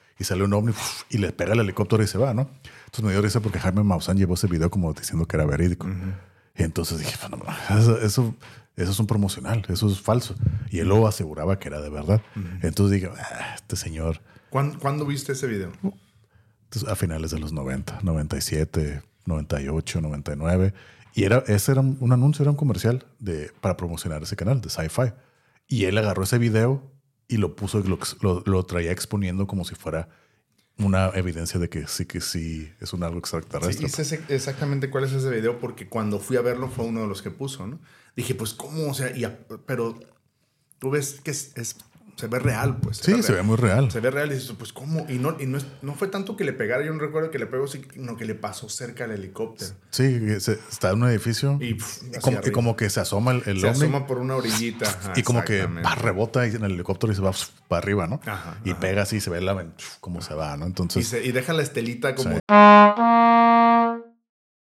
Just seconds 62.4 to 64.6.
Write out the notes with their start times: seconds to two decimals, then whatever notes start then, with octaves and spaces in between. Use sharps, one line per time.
62.50 G#3
62.99 A#3